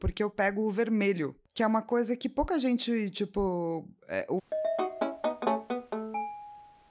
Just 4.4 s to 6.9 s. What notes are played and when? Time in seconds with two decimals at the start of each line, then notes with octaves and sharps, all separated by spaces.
4.52 D#5
4.65 E5
4.79 D#4 F#4 F#5
5.01 C#4 E4
5.24 B3 D#4
5.42 B3
5.47 A3 C#4
5.70 B3
5.92 A3
6.14 G#5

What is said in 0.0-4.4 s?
porque eu pego o vermelho que é uma coisa que pouca gente, tipo, é, o